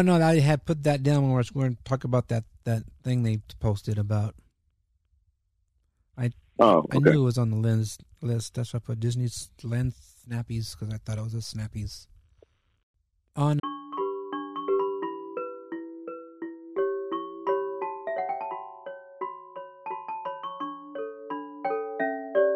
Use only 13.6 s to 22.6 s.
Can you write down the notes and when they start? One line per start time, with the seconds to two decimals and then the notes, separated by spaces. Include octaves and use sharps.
13.63 D4 C#6
13.92 C#6
13.97 G4 B4 B5
14.32 D4 C#6
14.56 C#6
14.68 G4 B4
14.79 B5
15.02 E4 B5
15.37 B4
15.72 E4
16.08 B4
16.42 E4
16.76 G4 C#5
17.12 E4 C#6
17.47 G4 C#5 B5
17.81 F#4 A5
18.07 E5
18.16 C#5 F#5
18.29 G5
18.41 A5
18.51 F#4 B5
18.86 C#5
19.21 F#4 B5
19.56 C#5 B5
19.86 A5
19.90 F#4 B5
20.08 A5
20.25 C#5 B5
20.43 C#6
20.60 D4 C#6
20.95 A4 C#5
21.30 D4 B5
21.65 C#5 G5
21.70 A4
22.00 C#4 E5
22.35 G4 C#5 D5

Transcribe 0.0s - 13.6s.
no, I had put that down when we we're going to talk about that, that thing they posted about. I Oh, I knew it was on the lens list. That's why I put Disney's lens Snappies because I thought it was a Snappies. On